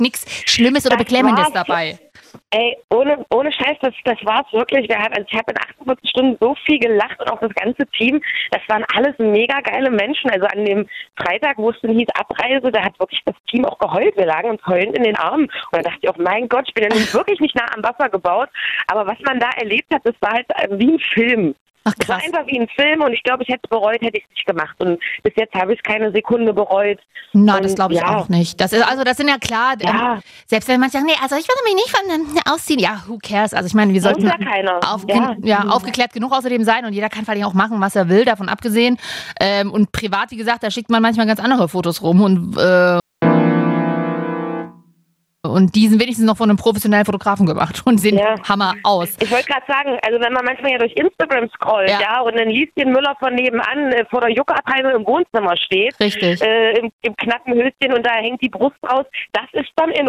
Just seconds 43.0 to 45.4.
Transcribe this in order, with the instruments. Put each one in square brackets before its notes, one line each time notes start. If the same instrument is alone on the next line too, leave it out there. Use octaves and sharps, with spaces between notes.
[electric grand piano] E3 F3 A#3 C4 D4 E4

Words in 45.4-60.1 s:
und die sind wenigstens noch von einem professionellen Fotografen gemacht und sehen. Hammer aus. Ich wollte gerade sagen, also wenn man manchmal ja durch Instagram scrollt, Ja. und dann liest den Müller von nebenan äh, vor der Juckabteilung im Wohnzimmer steht, Richtig. äh, im, im knappen Höschen und da hängt die Brust raus, das ist dann in